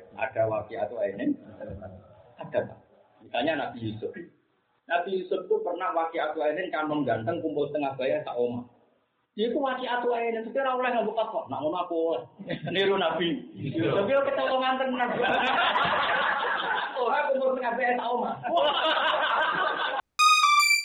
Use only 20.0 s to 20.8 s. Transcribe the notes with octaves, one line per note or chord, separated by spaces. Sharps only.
D#6
D6
D7